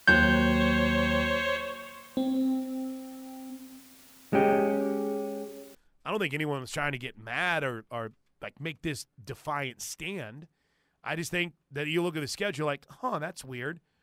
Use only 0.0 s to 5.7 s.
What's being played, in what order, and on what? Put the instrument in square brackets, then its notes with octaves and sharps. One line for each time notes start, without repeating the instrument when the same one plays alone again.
[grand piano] D#2 F#3 F#6 [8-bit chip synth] C5 C#5 [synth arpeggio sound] G6
[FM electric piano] C4
[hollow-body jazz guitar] G#3 C#4 G4